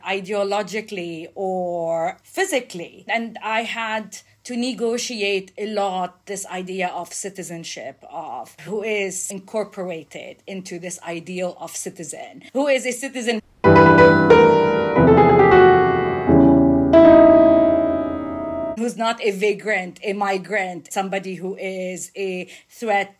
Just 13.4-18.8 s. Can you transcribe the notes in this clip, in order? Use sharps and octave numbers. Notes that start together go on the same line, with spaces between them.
G2 E3 G3 B4
B4
B4
B4
A#4
E2 C3 F3 B4
A4
G#4
G#4
G4
F#4
E2 C#3 E3 G3
E4
D#4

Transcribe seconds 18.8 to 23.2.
who's not a vagrant, a migrant, somebody who is a threat